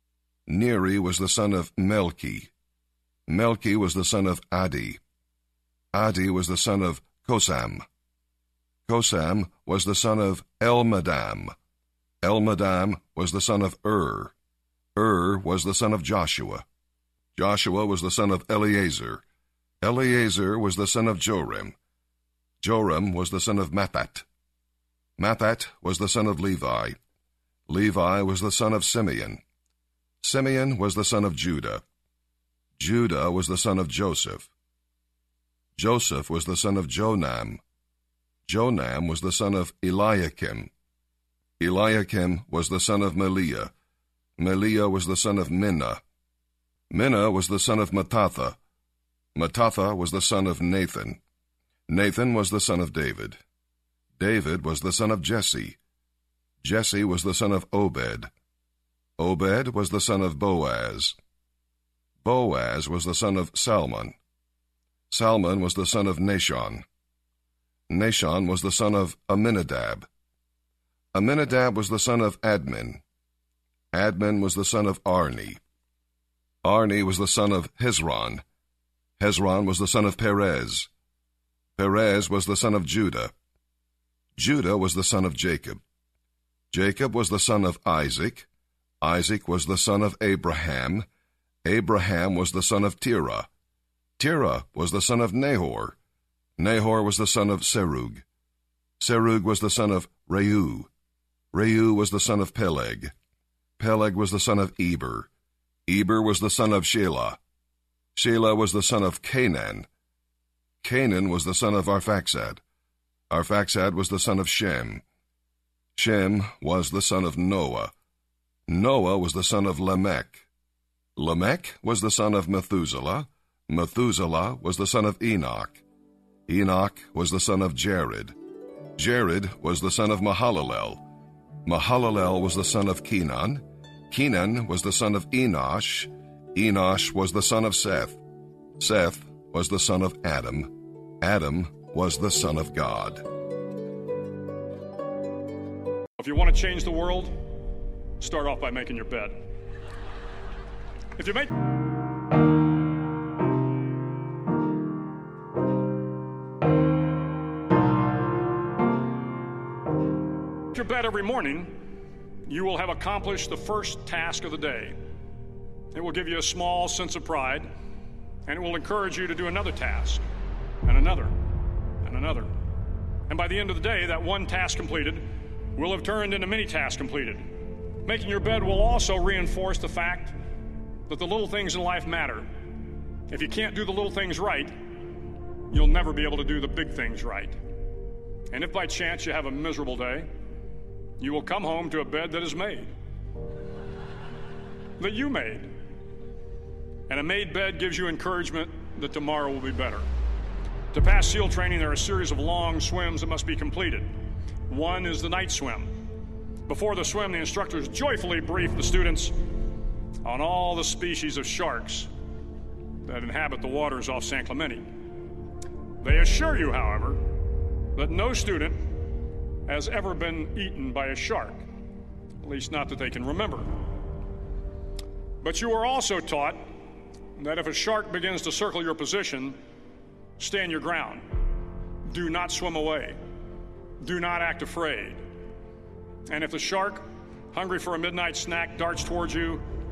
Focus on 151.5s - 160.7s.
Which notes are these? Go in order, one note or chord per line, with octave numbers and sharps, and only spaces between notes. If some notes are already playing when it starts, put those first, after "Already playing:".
Already playing: C2 C3 D#3 A#3 D#4
D#2 D#3 A#3 D#4
C3 F3 D#4
F2 D#3 G3 A#3 D#4
C3 G3 C4 D#4
D#2 D#3 C4
C2 A#2 F3 D#4
F2 C3 F3 A#3
D#2 D#3 G3 C4